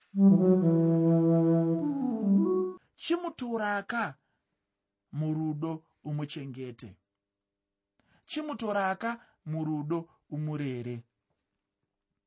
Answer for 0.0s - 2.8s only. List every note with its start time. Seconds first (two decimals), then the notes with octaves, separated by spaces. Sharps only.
0.15 G3
0.30 E3
0.38 F#3
0.61 E3
1.80 D4
1.91 C#4
2.01 B3
2.11 A3
2.22 G3
2.38 E4
2.45 F#4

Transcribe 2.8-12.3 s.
Chimutoraka murudo umuchengete. Chimutoraka murudo umurere.